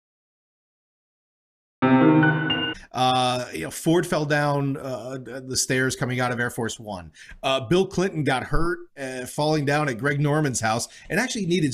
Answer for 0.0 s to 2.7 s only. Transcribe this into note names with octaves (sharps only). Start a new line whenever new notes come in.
C3
D#3
F#6
F7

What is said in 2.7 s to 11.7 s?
Uh, you know, Ford fell down uh, the stairs coming out of Air Force One. Uh, Bill Clinton got hurt uh, falling down at Greg Norman's house, and actually needed